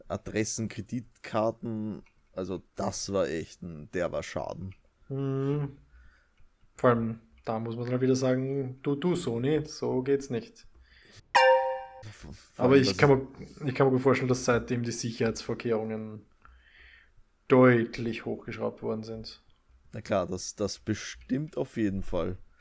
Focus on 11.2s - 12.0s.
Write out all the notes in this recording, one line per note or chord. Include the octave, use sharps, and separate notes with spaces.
C5 G5 A#5 A6